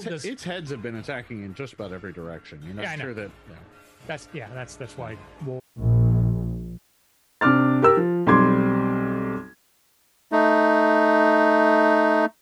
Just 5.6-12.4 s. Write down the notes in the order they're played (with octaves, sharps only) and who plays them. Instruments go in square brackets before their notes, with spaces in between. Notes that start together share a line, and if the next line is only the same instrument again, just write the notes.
[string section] A#1
[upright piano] C3 D4 D6 F6 A6
G4 A#4 E6
F3
B1 G3 C4 C6 D6 G#6
[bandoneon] A3 D#4